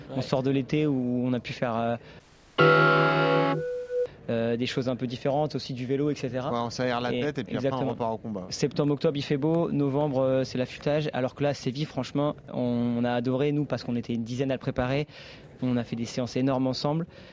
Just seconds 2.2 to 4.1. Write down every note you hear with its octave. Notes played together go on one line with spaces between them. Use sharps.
D#3 C#4 F4 G4 B4 E5 F6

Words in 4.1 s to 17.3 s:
euh, des choses un peu différentes, aussi du vélo, etc. Ouais, on s'aère la tête et puis après on repart au combat. Septembre, octobre, il fait beau. Novembre, euh, c'est l'affûtage. Alors que là, Séville, franchement, on, a adoré, nous, parce qu'on était une dizaine à le préparer. On a fait des séances énormes ensemble.